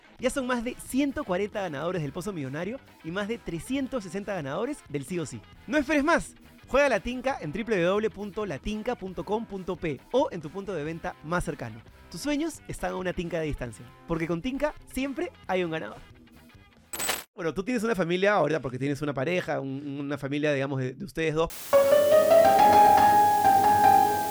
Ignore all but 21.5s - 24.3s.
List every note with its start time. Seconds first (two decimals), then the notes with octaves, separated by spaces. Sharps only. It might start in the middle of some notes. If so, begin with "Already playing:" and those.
21.73 C#5
21.92 D5
22.11 D#5
22.30 E5
22.45 G5
22.59 G#5
22.73 G#5
22.85 G5
22.97 G#5
23.45 G5
23.64 G#5
23.84 G5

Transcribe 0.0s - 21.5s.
Ya son más de 140 ganadores del pozo millonario y más de 360 ganadores del sí o sí. No esperes más. Juega la Tinca en www.latinca.com.p o en tu punto de venta más cercano. Tus sueños están a una tinca de distancia, porque con Tinca siempre hay un ganador. Bueno, tú tienes una familia ahora porque tienes una pareja, un- una familia, digamos, de ustedes dos,